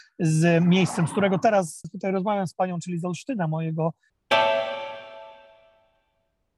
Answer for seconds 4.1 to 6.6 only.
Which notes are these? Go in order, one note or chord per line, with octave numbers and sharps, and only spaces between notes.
C#5 D5 E5 G5 A5